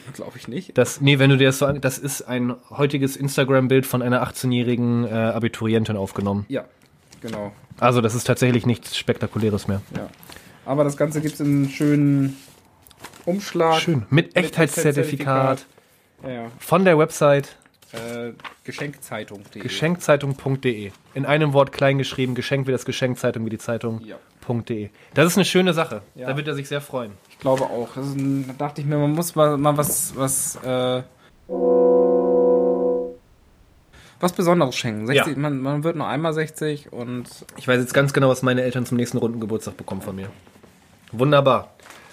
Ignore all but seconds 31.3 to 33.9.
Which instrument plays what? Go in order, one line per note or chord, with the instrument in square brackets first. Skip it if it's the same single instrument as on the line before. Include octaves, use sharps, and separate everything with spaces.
[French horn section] F#3 C4 F4 B4